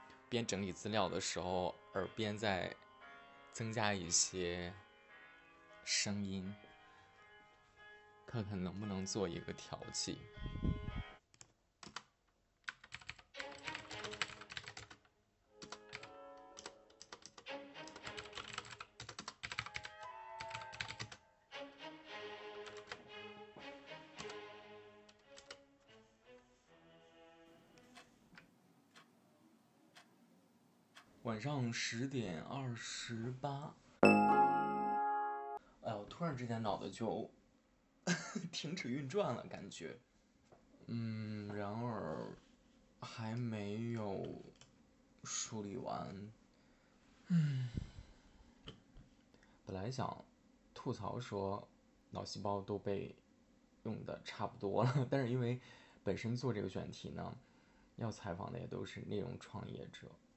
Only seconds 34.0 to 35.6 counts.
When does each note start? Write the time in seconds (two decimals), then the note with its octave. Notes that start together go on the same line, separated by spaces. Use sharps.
34.03 G#1 G#4 F5 E7
34.28 C#4 F4 G#4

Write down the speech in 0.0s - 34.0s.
边整理资料的时候，耳边在增加一些声音，看看能不能做一个调剂。晚上十点二十八，